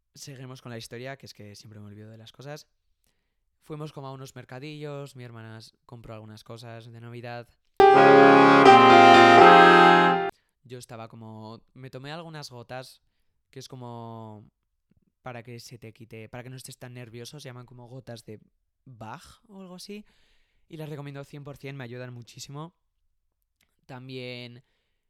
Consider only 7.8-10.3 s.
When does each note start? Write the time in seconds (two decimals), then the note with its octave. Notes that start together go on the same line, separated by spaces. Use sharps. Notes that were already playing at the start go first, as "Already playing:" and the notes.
Already playing: G4 G#4
7.94 C#3 F3 G#3 C#4
8.65 A#2 G#3 C4 G4
8.90 F4
9.14 F4
9.38 F3 C4 D#4 G4 G#4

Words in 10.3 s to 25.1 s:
Yo estaba como... Me tomé algunas gotas, que es como... Para que se te quite, para que no estés tan nervioso, se llaman como gotas de Bach o algo así. Y las recomiendo 100%, me ayudan muchísimo. También